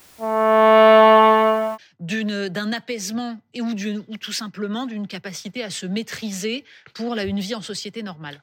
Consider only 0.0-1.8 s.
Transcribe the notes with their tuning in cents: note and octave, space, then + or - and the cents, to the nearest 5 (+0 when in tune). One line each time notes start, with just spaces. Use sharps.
A3 -5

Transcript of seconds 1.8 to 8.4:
d'un apaisement et ou, tout simplement d'une capacité à se maîtriser pour une vie en société normale.